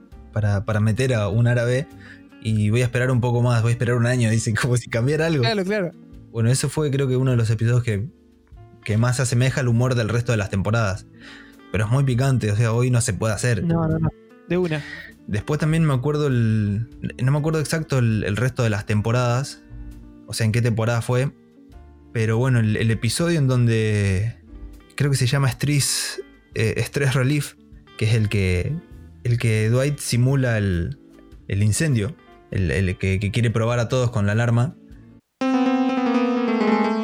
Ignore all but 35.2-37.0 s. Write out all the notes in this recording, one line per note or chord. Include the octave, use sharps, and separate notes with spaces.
C4
B3
C4
C4
B3
A#3
B3
A#3
A3
G#3
A3
G#3
A3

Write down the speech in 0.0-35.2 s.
para, para meter a un árabe y voy a esperar un poco más, voy a esperar un año, dice, como si cambiara algo. Claro, claro. Bueno, eso fue creo que uno de los episodios que, que más se asemeja al humor del resto de las temporadas. Pero es muy picante, o sea, hoy no se puede hacer. No, no, no. De una. Después también me acuerdo el. No me acuerdo exacto el, el resto de las temporadas. O sea, en qué temporada fue. Pero bueno, el, el episodio en donde. Creo que se llama Stress, eh, Stress Relief. Que es el que. El que Dwight simula el, el incendio. El, que, que quiere probar a todos con la alarma.